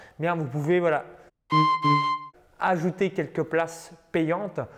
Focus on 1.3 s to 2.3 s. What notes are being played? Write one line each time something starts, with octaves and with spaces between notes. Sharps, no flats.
D#3 C6
D3 C6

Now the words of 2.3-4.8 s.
ajouter quelques places payantes